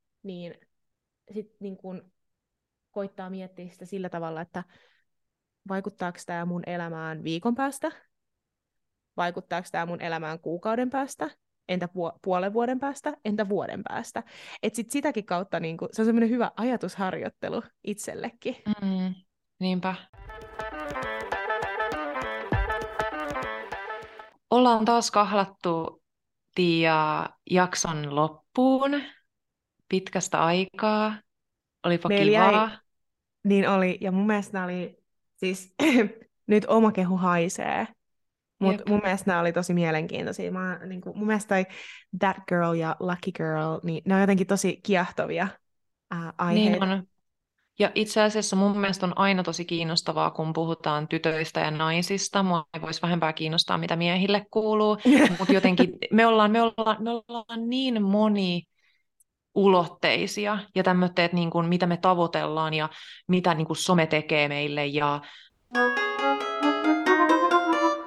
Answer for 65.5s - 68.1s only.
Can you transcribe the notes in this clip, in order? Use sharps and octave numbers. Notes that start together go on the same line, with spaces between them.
B3 C#5
G#4
C#4 G#4
E5
D4 G#4
D#4 F5
D#4 F#4
F4
E4 C5
F4
F4 F5
E4
D5
E4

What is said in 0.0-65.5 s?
niin sitten niin kuin koittaa miettiä sitä sillä tavalla, että vaikuttaako tämä mun elämään viikon päästä, vaikuttaako tämä mun elämään kuukauden päästä, entä puolen vuoden päästä, entä vuoden päästä. Et sit sitäkin kautta niin kuin, se on semmoinen hyvä ajatusharjoittelu itsellekin. Mm, niinpä. Ollaan taas kahlattu Tiia jakson loppuun pitkästä aikaa. Olipa Meillä kivaa. Jäi... Niin oli, ja mun mielestä nämä oli, siis nyt oma kehu haisee, mutta mun mielestä nämä oli tosi mielenkiintoisia. Mä, niin kuin, mun mielestä toi That Girl ja Lucky Girl, niin ne on jotenkin tosi kiehtovia ää, aiheita. Niin on. Ja itse asiassa mun mielestä on aina tosi kiinnostavaa, kun puhutaan tytöistä ja naisista. Mua ei voisi vähempää kiinnostaa, mitä miehille kuuluu. Mutta jotenkin me ollaan, me, ollaan, me ollaan niin moni ulotteisia ja tämmöiset, niin kuin, mitä me tavoitellaan ja mitä niin kuin some tekee meille ja